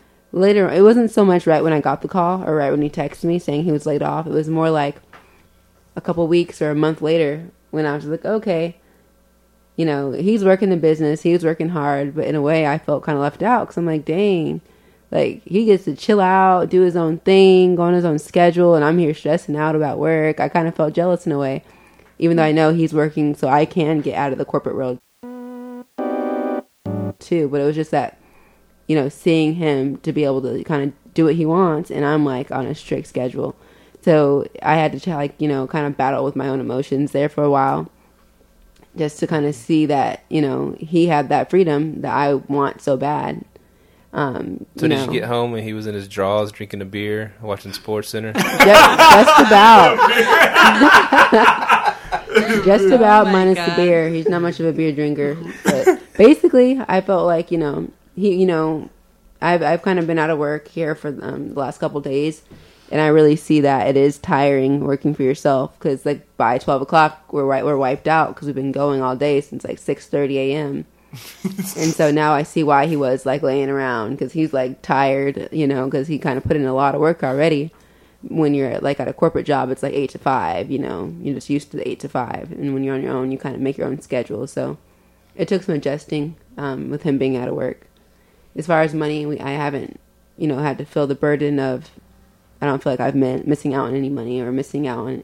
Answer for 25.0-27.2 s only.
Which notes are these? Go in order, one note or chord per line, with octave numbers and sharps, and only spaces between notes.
B3
B3 C4 D#4 F#4 G4 D5
G#2 F#3 D4